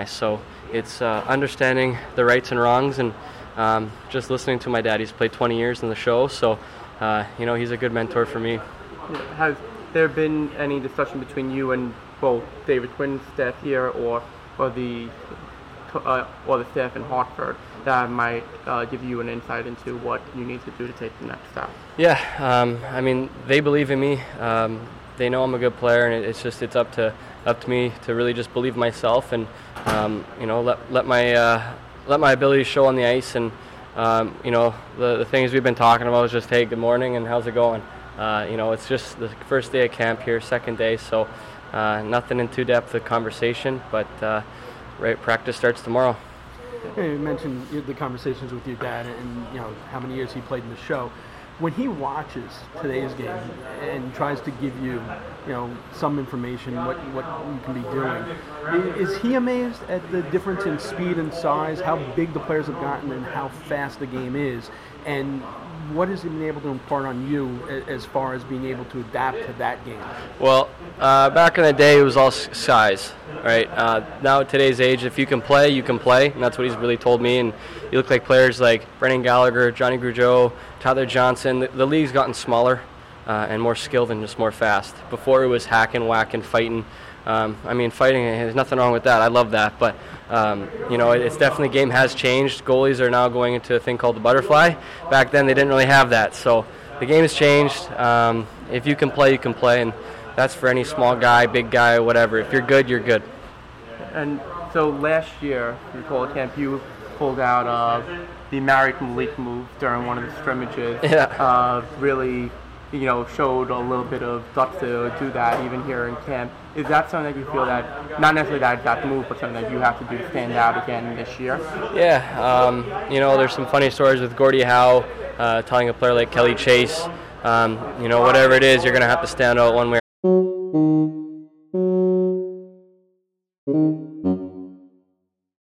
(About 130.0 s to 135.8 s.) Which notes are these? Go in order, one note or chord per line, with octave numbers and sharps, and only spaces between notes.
F#3
D#3
F#3
C#3
D#3
F#2